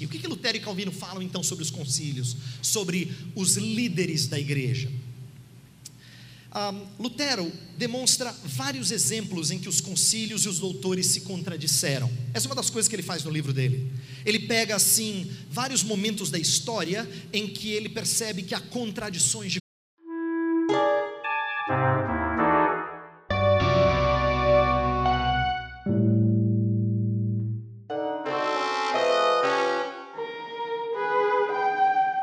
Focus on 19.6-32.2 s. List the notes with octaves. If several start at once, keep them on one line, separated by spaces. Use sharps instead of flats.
E4
G#4 A#4 D5
G#5 A5 D6
G#2 C3 C4
D#2 E4
E3 D#4 F#4 G#4 A4 D5
G2 F#4 D5
F#2 C3 F3 C#4 E5
C2 B2
F#5
A2 G3
D3 D#4 F#5
D3 C4 F#4 A4
C#4
F3 A3 G#4 B4 D#5
F3 C#4 G4
A#4
G#4 B4
G5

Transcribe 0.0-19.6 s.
O que, que Lutero e Calvino falam então sobre os concílios? Sobre os líderes da igreja. Um, Lutero demonstra vários exemplos em que os concílios e os doutores se contradisseram. Essa é uma das coisas que ele faz no livro dele. Ele pega assim vários momentos da história em que ele percebe que há contradições de